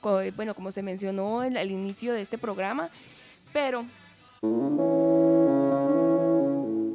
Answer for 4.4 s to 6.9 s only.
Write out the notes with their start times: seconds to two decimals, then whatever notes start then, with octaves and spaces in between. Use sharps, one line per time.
4.43 A2
4.52 A#2
4.60 C#3
4.69 D3
4.78 E3 C#4
5.48 C#3
5.71 C#3
5.88 D3
5.94 E3
6.18 E3
6.41 C#3
6.64 A2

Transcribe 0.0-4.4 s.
bueno, como se mencionó en el inicio de este programa, pero